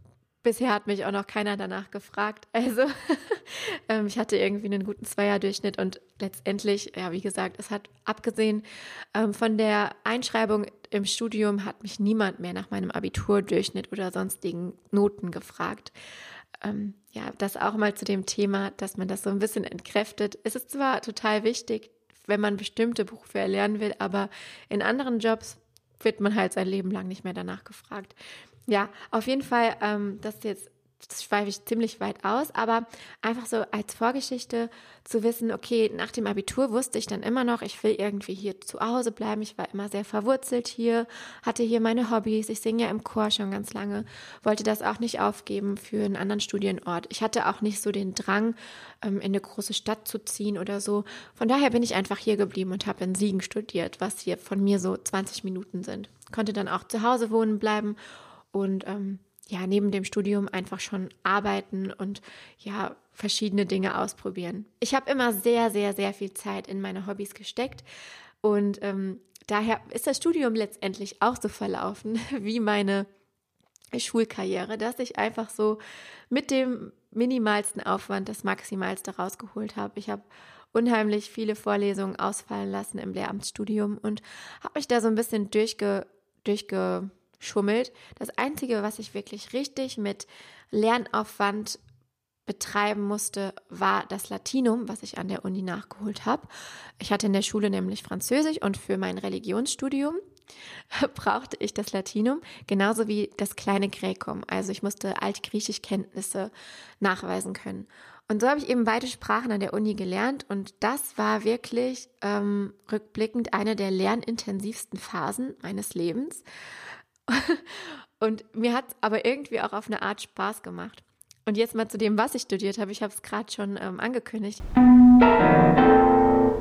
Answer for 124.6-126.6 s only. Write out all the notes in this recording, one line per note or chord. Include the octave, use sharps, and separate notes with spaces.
B3
A#4 B4 E5 A5 A#5
F2 A#2 D#3 F#3 B3
A#2 C4 A4 G5